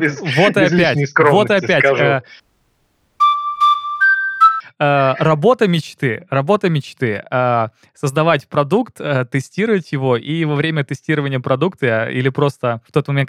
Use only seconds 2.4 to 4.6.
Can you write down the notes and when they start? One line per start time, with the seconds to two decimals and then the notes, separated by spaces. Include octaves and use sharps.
3.20 D6
3.61 D6
4.01 G6
4.41 E6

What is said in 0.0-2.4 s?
без, вот и опять, вот и опять. Э,